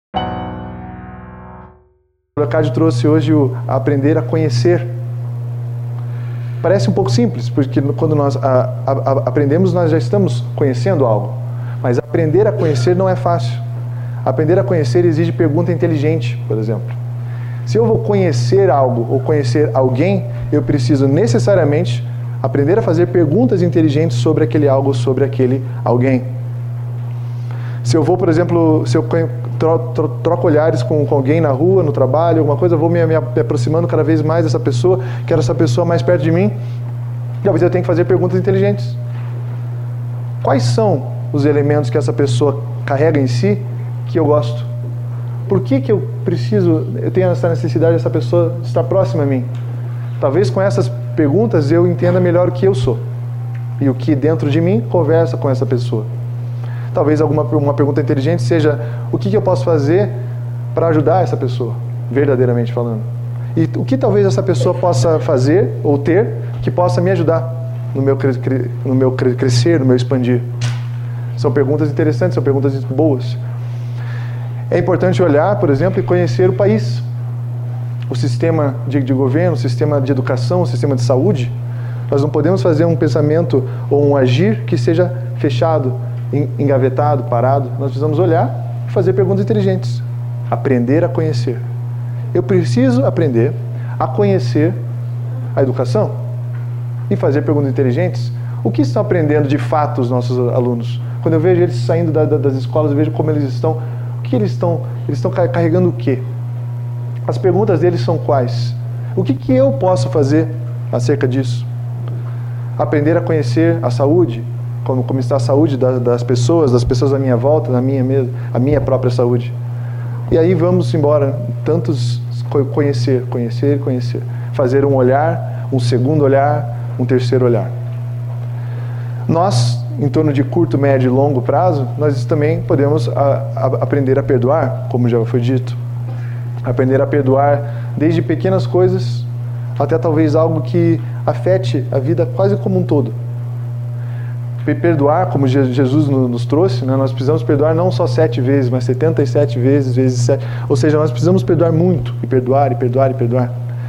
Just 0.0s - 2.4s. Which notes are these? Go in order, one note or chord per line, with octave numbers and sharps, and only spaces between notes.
B1 E2 G#2 F#5 F#7